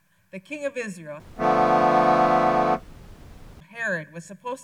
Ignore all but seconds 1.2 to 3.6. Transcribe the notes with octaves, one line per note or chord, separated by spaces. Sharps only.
D3 F3 A3 B3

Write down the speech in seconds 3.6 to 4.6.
Herod, was supposed